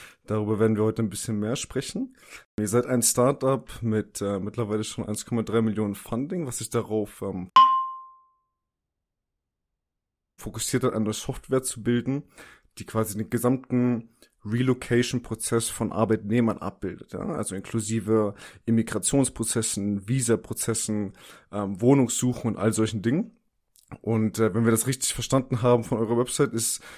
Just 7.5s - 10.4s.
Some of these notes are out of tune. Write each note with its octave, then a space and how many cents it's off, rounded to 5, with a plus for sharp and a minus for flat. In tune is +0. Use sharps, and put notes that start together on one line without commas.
C6 +5